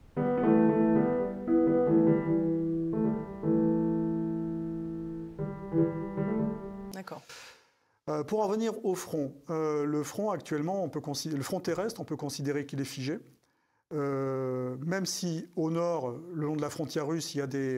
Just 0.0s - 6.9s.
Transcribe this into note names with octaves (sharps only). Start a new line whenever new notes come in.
G3 B3
B3
E3 A3
E3 A3
G3 B3
B3 E4
G3 B3
E3 A3
G3
E3
A3
G3
E3 A3
G3
E3
G3
G3
A3
G3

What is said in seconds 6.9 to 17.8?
D'accord. Euh, pour en venir au front, le front actuellement, le front terrestre, on peut considérer qu'il est figé. Euh, même si au nord, le long de la frontière russe, il y a des